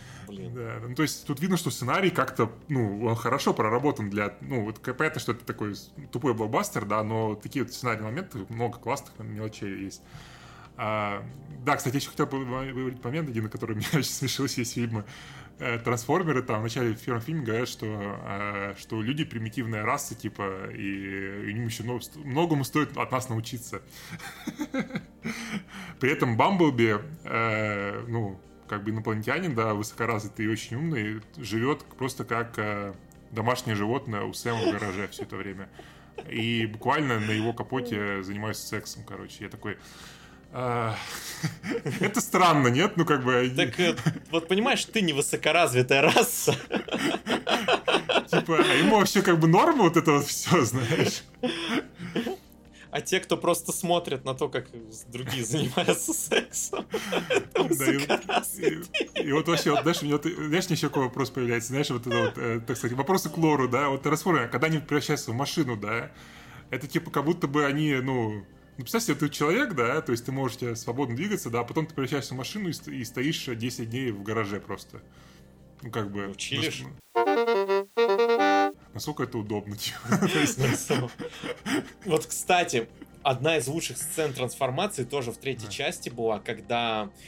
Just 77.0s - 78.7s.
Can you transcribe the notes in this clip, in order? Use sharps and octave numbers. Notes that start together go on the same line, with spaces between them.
F4 A#4
D4 G4
A#3
A#3
G3
G3
A#3
G3
A#3
A#3
D4 G4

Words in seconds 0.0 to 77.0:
Блин. Да, ну, то есть тут видно, что сценарий как-то, ну, он хорошо проработан для, ну, вот понятно, что это такой тупой блокбастер, да, но такие вот сценарные моменты, много классных мелочей есть. А, да, кстати, еще хотел говорить момент один, на который меня очень смешил весь фильм. Э, трансформеры там в начале первого фильма говорят, что, а, что люди примитивная раса, типа, и, и им еще многому стоит от нас научиться. При этом Бамблби, э, ну, как бы инопланетянин, да, высокоразвитый и очень умный, живет просто как э, домашнее животное у Сэма в гараже все это время. И буквально на его капоте занимаюсь сексом, короче. Я такой, а, это странно, нет? Ну, как бы... Так, э, вот понимаешь, ты не высокоразвитая раса. Типа, типа, а ему вообще как бы норма вот это вот все, знаешь. А те, кто просто смотрят на то, как другие занимаются сексом, и, вот вообще, вот, знаешь, у меня, знаешь, еще какой вопрос появляется, знаешь, вот это вот, э, так сказать, вопросы к лору, да, вот трансформеры, когда они превращаются в машину, да, это типа как будто бы они, ну, ну, представь себе, ты человек, да, то есть ты можешь свободно двигаться, да, а потом ты превращаешься в машину и, и стоишь 10 дней в гараже просто. Ну, как бы... Училишь?